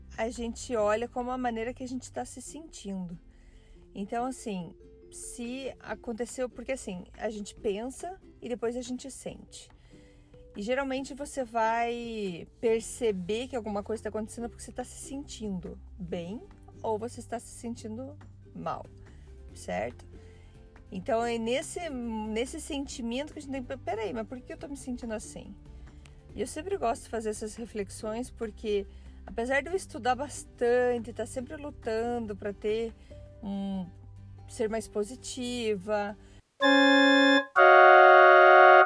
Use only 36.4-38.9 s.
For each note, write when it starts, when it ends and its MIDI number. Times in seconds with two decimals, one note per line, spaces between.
36.62 37.37 61
36.62 37.37 72
36.62 37.37 80
36.62 37.37 93
37.57 38.81 66
37.57 38.81 73
37.57 38.81 75
37.57 38.81 77
37.57 38.81 78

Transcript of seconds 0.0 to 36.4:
a gente olha como a maneira que a gente está se sentindo. Então, assim, se aconteceu, porque assim, a gente pensa e depois a gente sente. E geralmente você vai perceber que alguma coisa está acontecendo porque você está se sentindo bem ou você está se sentindo mal. certo? Então é nesse, nesse sentimento que a gente tem. Peraí, mas por que eu tô me sentindo assim? E eu sempre gosto de fazer essas reflexões porque, apesar de eu estudar bastante, estar tá sempre lutando para ter um. Ser mais positiva,